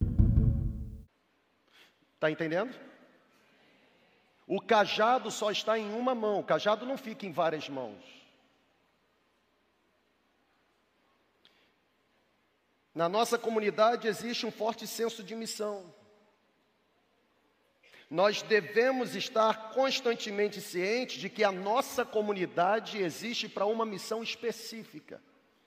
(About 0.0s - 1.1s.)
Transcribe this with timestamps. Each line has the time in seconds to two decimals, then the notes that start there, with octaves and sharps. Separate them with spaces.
0.01 F#2
0.19 A2
0.36 A2